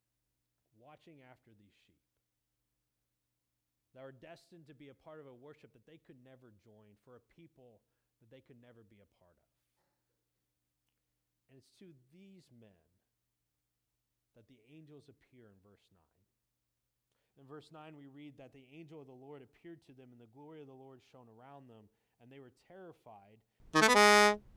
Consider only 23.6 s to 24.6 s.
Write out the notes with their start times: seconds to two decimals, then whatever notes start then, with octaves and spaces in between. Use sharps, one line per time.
23.75 D#3
23.81 A3
23.88 B3
23.95 G#3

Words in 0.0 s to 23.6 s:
watching after these sheep that are destined to be a part of a worship that they could never join, for a people that they could never be a part of. And it's to these men that the angels appear in verse 9. In verse 9, we read that the angel of the Lord appeared to them, and the glory of the Lord shone around them, and they were terrified.